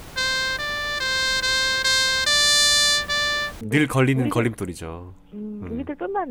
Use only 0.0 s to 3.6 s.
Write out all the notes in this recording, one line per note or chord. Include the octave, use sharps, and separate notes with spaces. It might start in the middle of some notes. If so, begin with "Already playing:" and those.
C5
D5
C5
C5
C5
D5
D5